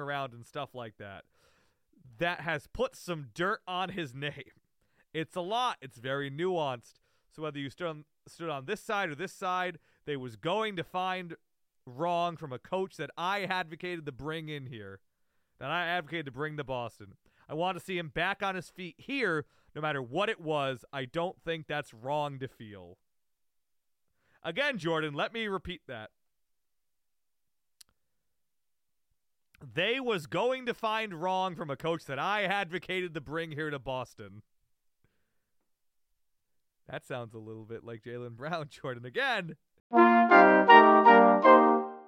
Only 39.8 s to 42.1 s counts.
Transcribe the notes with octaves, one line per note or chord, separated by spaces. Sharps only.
A#3 F4
G3 C4 D#4 F4 G4 F5
A3 D#4 G4 A#4 A#5
G3 A#3 D4 G4 A#4 A#5
A#3 D#4 G4 C5 C6